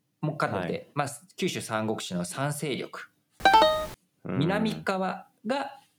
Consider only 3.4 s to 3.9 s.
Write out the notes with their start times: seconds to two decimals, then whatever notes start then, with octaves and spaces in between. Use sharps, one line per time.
3.45 G5
3.54 A4
3.62 D#5